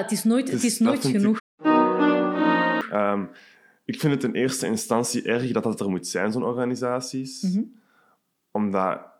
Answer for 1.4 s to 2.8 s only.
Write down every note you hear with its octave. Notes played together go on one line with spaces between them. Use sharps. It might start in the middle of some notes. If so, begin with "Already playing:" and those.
D#3 F#3 B3 D#4
D4
F3 A#3 C#4 D#4